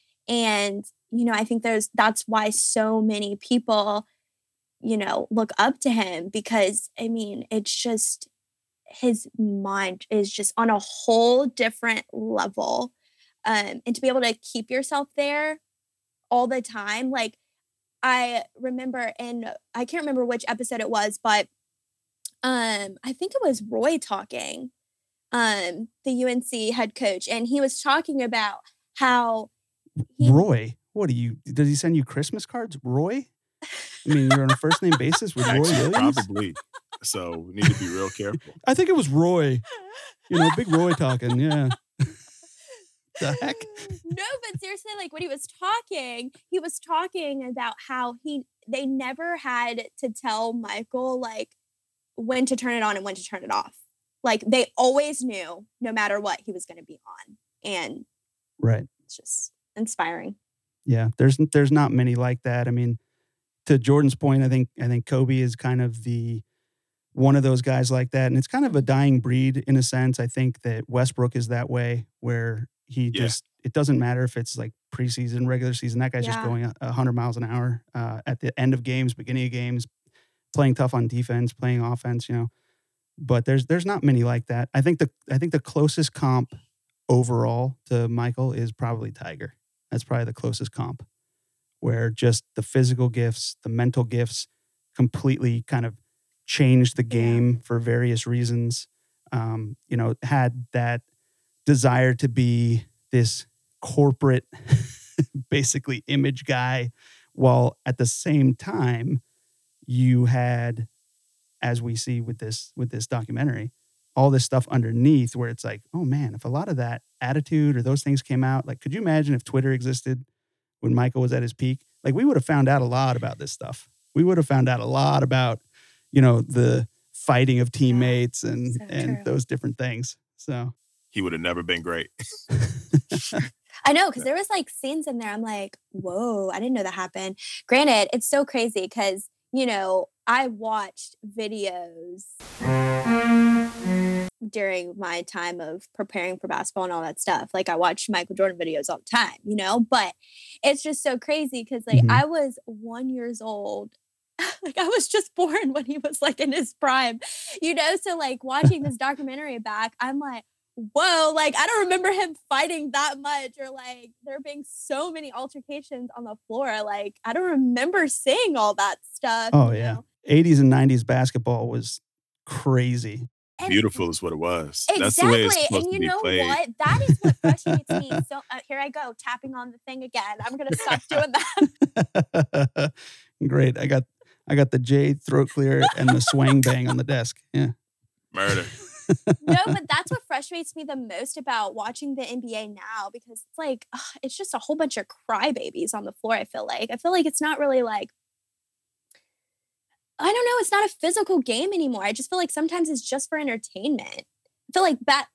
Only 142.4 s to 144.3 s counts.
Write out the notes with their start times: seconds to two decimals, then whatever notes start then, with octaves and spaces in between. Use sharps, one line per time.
142.61 C3
143.06 A#3
143.83 F#3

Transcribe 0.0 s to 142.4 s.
And, you know, I think there's, that's why so many people, you know, look up to him because I mean, it's just his mind is just on a whole different level. Um, and to be able to keep yourself there all the time, like I remember in I can't remember which episode it was, but um, I think it was Roy talking, um, the UNC head coach, and he was talking about how he, Roy, what do you? Does he send you Christmas cards, Roy? I mean, you're on a first name basis with Roy Actually, Williams. probably. So we need to be real careful. I think it was Roy. You know, big Roy talking. Yeah. the heck? no, but seriously, like when he was talking, he was talking about how he they never had to tell Michael like when to turn it on and when to turn it off. Like they always knew no matter what he was going to be on. And Right. it's just inspiring. Yeah. There's there's not many like that. I mean, to Jordan's point, I think I think Kobe is kind of the one of those guys like that, and it's kind of a dying breed in a sense. I think that Westbrook is that way, where he Yeah. just it doesn't matter if it's like preseason, regular season. That guy's just going a- a hundred miles an hour uh, at the end of games, beginning of games, playing tough on defense, playing offense. You know, but there's there's not many like that. I think the I think the closest comp overall to Michael is probably Tiger. That's probably the closest comp, where just the physical gifts, the mental gifts, completely kind of changed the game for various reasons. Um, you know, had that desire to be this corporate, basically image guy, while at the same time, you had, as we see with this with this documentary, all this stuff underneath where it's like, oh man, if a lot of that attitude or those things came out, like, could you imagine if Twitter existed when Michael was at his peak? Like, we would have found out a lot about this stuff. We would have found out a lot about, you know, the fighting of teammates and so and those different things. So He would have never been great. I know because there was like scenes in there. I'm like, whoa, I didn't know that happened. Granted, it's so crazy because you know I watched videos